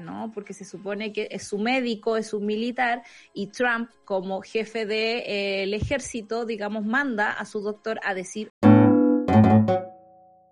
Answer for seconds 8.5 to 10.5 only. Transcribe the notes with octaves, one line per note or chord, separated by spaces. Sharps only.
A2 B3 D4 B4
F#2
A2
F#2
A2
F#3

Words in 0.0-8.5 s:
¿no? Porque se supone que es su médico, es un militar y Trump como jefe del de, eh, ejército, digamos, manda a su doctor a decir